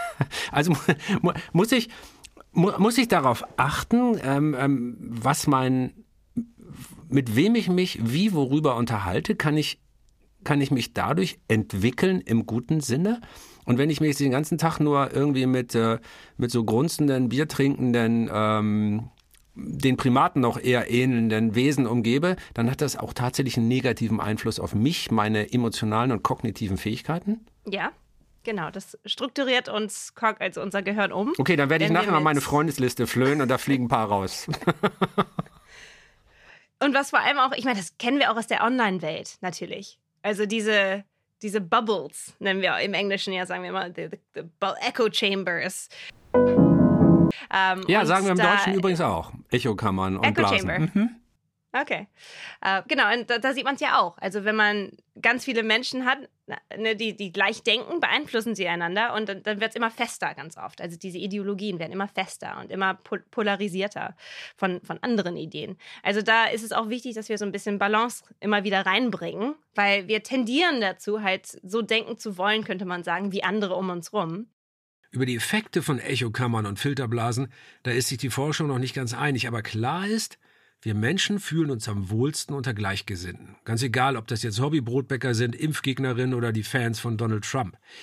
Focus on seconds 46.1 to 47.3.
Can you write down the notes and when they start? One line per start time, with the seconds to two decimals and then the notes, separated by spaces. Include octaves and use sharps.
46.34 G1 B4
46.57 F2 C#3 E3 G#3
46.79 G1
47.00 F2 C#3 E3 G#3